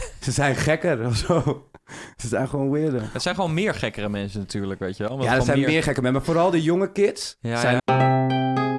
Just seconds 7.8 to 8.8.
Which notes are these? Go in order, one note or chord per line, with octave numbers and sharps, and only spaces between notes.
C3
E5
G5
G#4